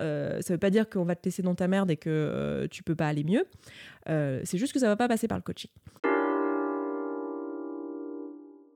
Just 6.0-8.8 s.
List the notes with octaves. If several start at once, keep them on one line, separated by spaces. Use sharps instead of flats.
C#4 D4 E4 F4 G4 A#4